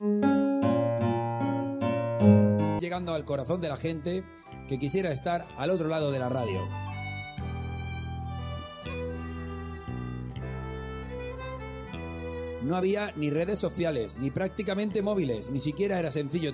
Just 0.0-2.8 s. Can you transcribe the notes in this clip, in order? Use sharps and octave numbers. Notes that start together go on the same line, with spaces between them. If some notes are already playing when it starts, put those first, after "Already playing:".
Already playing: G#3
C#4
A#2
A#2
C#4
A#2
G#2
D#3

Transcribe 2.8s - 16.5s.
llegando al corazón de la gente que quisiera estar al otro lado de la radio. No había ni redes sociales, ni prácticamente móviles, ni siquiera era sencillo